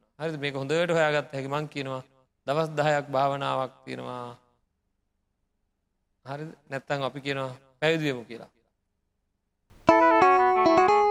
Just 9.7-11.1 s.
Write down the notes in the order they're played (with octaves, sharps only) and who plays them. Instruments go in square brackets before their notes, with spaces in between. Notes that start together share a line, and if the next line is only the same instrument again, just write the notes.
[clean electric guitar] E4 [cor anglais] A4
[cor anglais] B4
A4
[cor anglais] C#4 [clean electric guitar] F#4
[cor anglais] B3
A3
[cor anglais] A3 [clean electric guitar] E4
[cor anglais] G#3 [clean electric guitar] F#4
[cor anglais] A3 [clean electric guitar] G#4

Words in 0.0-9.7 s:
හරි මේක හොඳට හොයාගත් හැකි මං කියනවා. දවස් දහයක් භාවනාවක් තියෙනවා. හරි නැත්තං අපි කියනවා පැවිදියමු කියලා.